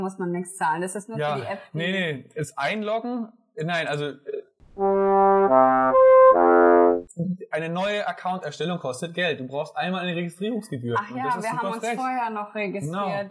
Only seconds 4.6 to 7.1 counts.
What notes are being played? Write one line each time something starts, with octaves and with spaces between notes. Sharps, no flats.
G3
C3
C5
F2